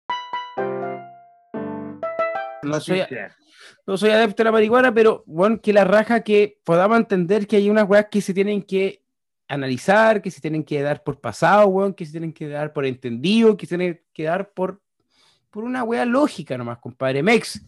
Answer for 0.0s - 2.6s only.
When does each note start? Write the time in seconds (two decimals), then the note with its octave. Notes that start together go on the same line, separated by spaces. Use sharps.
0.10 B5
0.33 B5
0.57 C3 G3 C4 F4 G5
0.82 F5
1.54 G2 D3 A3
2.03 E5
2.19 E5
2.35 G5